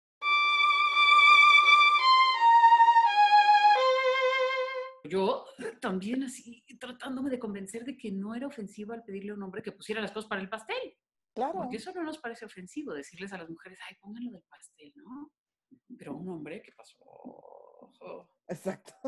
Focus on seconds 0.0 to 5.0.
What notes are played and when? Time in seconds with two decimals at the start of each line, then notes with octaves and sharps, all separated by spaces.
0.24 D6
0.95 D6
1.65 D6
2.01 C6
2.36 A#5
3.07 G#5
3.77 C5